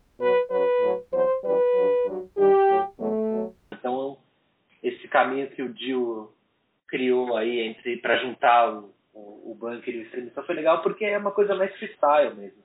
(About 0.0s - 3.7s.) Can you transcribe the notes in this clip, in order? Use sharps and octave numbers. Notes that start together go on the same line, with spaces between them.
B2 F#3 B4
F#2 F#3 B4
A2 F#3
E2 B2 F#3 C5
F#2 E3 G3 B4
G2 F#3
G2 F#3
G2 D#3 G3 G4
A2 F#3
E2 B2 F#3 A3
B2 F#3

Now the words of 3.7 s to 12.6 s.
Então, esse caminho que o Dio criou aí entre para juntar o, o, o bunker e o extremistão foi legal porque é uma coisa mais freestyle mesmo.